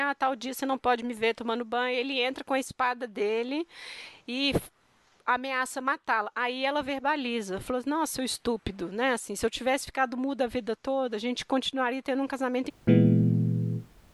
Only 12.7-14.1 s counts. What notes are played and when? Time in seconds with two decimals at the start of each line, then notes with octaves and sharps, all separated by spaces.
12.87 A#2 E3 G#3 B3